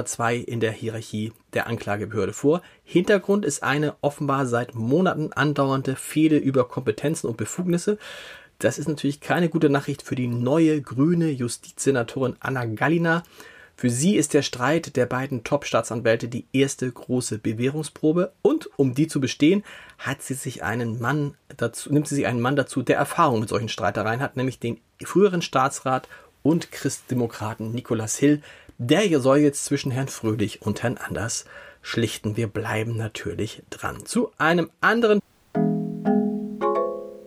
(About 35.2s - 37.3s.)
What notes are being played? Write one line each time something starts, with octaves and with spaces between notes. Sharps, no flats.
E3 G#3 B3 D4 G#4 E5
G3 G#3 B3 G#4 G5
F4 G#4 C#5 G#5 C6 C#6
B4 C5 E5 C#6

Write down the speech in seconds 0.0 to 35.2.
2 in der Hierarchie der Anklagebehörde vor. Hintergrund ist eine offenbar seit Monaten andauernde Fehde über Kompetenzen und Befugnisse. Das ist natürlich keine gute Nachricht für die neue grüne Justizsenatorin Anna Gallina. Für sie ist der Streit der beiden Top-Staatsanwälte die erste große Bewährungsprobe und um die zu bestehen, hat sie sich einen Mann dazu, nimmt sie sich einen Mann dazu, der Erfahrung mit solchen Streitereien hat, nämlich den früheren Staatsrat und Christdemokraten Nicolas Hill. Der soll jetzt zwischen Herrn Fröhlich und Herrn Anders schlichten. Wir bleiben natürlich dran. Zu einem anderen